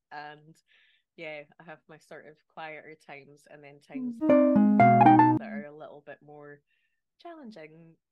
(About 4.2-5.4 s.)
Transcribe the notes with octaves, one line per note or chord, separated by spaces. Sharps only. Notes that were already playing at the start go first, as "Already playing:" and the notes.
Already playing: D#4
C4 D5
G#3
B2 F5
G#5
D#4 G5
A5